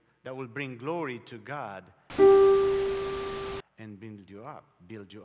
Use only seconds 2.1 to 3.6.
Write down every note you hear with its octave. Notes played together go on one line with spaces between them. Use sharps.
G4